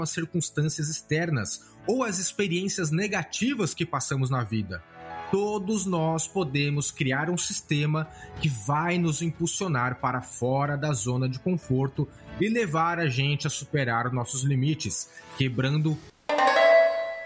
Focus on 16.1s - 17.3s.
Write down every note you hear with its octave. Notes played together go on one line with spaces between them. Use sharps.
D4
C4
C#5
E5